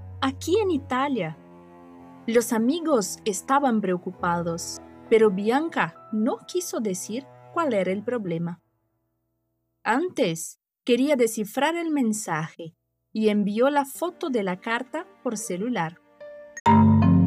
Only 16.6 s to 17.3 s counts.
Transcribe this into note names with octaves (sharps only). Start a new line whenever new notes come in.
G2 D3 A3 A#5
F3 C4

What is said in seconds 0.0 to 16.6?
aquí en Italia. Los amigos estaban preocupados, pero Bianca no quiso decir cuál era el problema. Antes, quería descifrar el mensaje y envió la foto de la carta por celular.